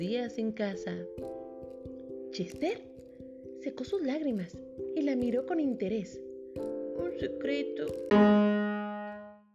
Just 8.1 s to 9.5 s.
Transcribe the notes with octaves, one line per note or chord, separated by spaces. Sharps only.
G#3